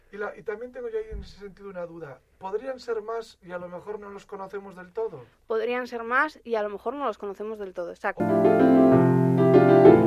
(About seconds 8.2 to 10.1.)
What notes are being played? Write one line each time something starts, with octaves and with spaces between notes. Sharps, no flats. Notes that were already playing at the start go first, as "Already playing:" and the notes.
Already playing: A2 F3 D4 F4
E4 G4
F4 A4
C4 E4
E4 G4
C3 F3
E4 G4
D4 F4
E4 G4
A2 E3 F4 A4